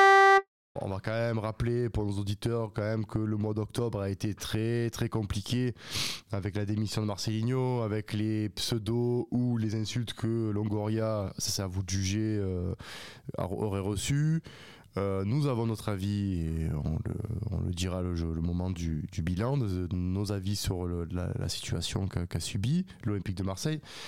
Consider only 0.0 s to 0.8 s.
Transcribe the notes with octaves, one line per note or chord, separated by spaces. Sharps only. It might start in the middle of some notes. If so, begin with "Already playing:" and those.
Already playing: G4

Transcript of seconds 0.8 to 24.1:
on va quand même rappeler pour nos auditeurs quand même que le mois d'octobre a été très très compliqué avec la démission de Marcelinho, avec les pseudos ou les insultes que Longoria, ça c'est à vous de juger, euh, aurait reçu. Euh, nous avons notre avis et on le, dira le, moment du, bilan, de, nos avis sur la, situation qu'a qu subi l'Olympique de Marseille.